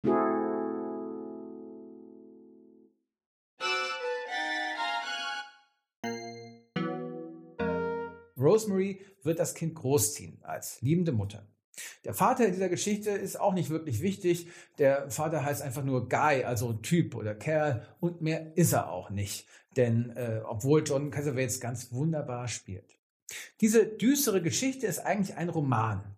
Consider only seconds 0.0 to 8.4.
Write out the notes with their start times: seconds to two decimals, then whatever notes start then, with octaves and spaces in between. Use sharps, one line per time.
0.04 A3 C4 E4 F#4 G#4 A4
3.61 F#4 C5 A5 D6 E6 F#6
4.01 B4 A5
4.30 D#4 F#5 G5 A6 B6
4.75 F5 G#5 A#5 C6 F6
5.04 G#5 C#6 F6 F#6
6.04 A#2 A#3 C7
6.76 E3 F#3 B3
7.59 F2 G#3 A#4